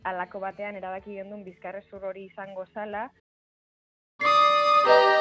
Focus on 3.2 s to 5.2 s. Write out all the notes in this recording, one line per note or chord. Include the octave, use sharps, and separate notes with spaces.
D5 D#6 C7
G4 B4 D#5 A#5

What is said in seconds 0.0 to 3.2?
alako batean erabaki gendun bizkarrezur hori izango zala,